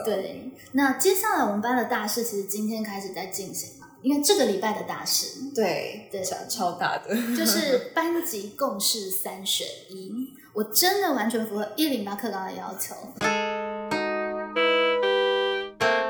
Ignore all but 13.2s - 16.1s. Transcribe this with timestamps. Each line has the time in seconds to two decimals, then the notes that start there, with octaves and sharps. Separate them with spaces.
13.21 G#3 G#4 A4
13.91 D#4 F#4
14.56 E4 B4
15.03 G4
15.81 A3 A#3 C4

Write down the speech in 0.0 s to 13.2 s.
对，那接下来我们班的大事，其实今天开始在进行嘛，因为这个礼拜的大事，对对，超超大的，就是班级共事三选一。我真的完全符合一零八课纲的要求，